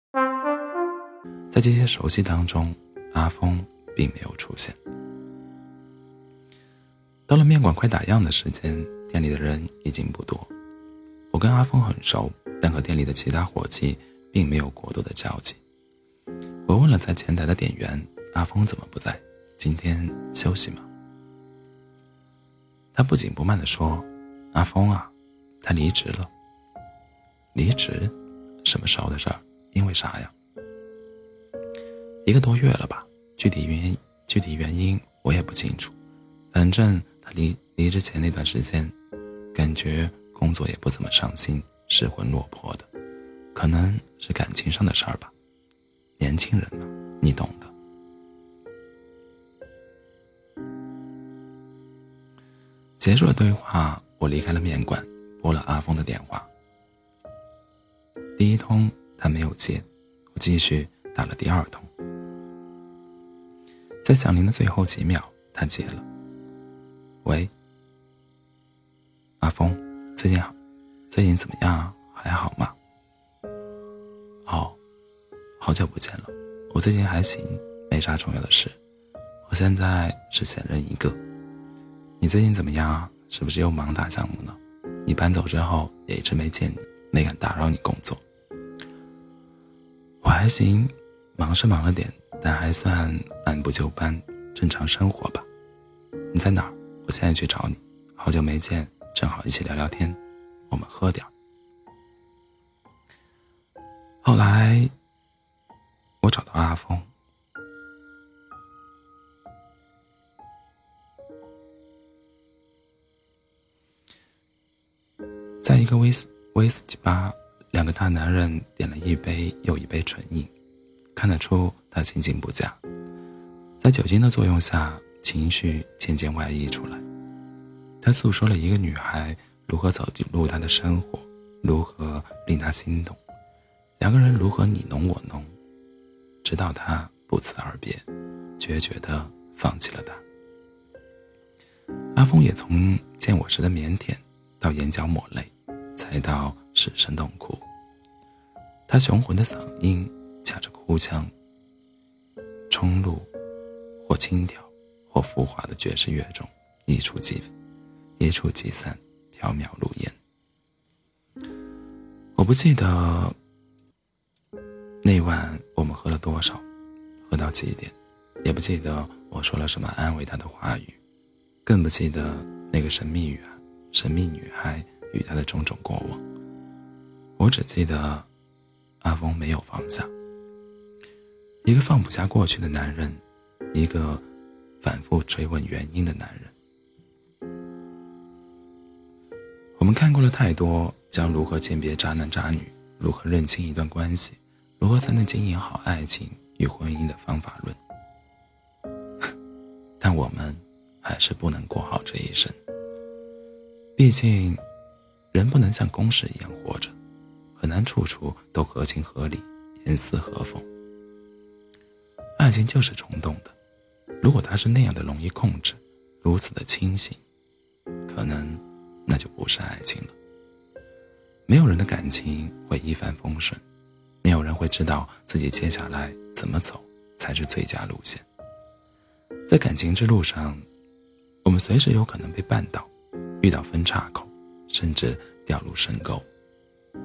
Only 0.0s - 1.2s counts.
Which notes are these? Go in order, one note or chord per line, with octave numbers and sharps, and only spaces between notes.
C4
D4
F4